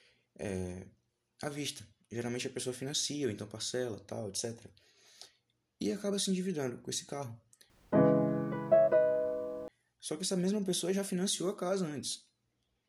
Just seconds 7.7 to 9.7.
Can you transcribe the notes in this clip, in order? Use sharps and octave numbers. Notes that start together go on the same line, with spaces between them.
C#3 E3 G#3 B4 D#5
B4
C#5 E5
B4 D#5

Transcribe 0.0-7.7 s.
é, à vista. Geralmente a pessoa financia, ou então parcela, tal, etc. E acaba se endividando com esse carro.